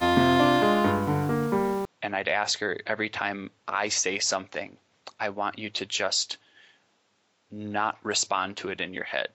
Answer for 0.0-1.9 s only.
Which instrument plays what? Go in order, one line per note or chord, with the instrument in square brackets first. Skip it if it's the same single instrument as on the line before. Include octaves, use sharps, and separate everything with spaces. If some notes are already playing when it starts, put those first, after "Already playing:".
Already playing: [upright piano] F2 [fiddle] F4
[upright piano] C3
D4
G#3
G2
D3
A#3
G3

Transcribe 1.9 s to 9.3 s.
and I'd ask her every time I say something, I want you to just not respond to it in your head.